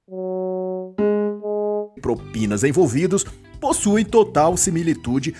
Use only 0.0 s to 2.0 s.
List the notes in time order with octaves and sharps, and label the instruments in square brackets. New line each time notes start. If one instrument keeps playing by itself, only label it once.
[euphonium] F#3
[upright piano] G#3
[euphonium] G#3